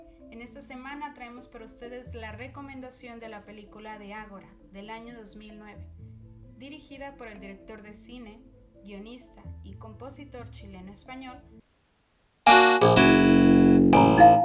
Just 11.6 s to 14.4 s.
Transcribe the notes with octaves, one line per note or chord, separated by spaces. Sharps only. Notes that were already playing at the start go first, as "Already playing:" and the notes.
A#3 D4 F#4 G#5
A#1 D4 G#4
F#1 F#3 E4
A1 G#5 A#5
D#4 E4 F5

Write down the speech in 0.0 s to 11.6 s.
En esta semana traemos para ustedes la recomendación de la película de Ágora del año 2009, dirigida por el director de cine, guionista y compositor chileno-español